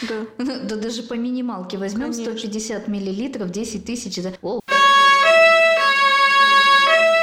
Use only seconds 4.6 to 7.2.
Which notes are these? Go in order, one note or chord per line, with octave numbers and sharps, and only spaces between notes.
C#5
E5
C#5
E5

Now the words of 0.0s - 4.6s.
Да. да даже по минималке возьмем Конечно. 150 миллилитров, 10 тысяч. Да. О,